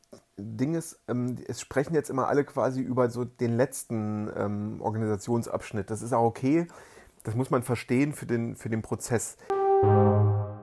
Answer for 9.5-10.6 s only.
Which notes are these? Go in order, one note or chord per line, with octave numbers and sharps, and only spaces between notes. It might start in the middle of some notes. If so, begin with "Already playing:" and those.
Already playing: G4
G#2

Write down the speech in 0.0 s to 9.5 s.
Ding ist, ähm, es sprechen jetzt immer alle quasi über so den letzten ähm, Organisationsabschnitt. Das ist auch okay. Das muss man verstehen für den, für den Prozess.